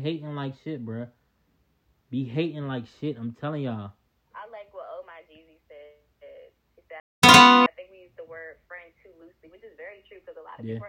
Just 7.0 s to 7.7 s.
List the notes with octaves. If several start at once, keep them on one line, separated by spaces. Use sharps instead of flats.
B3
F4
B3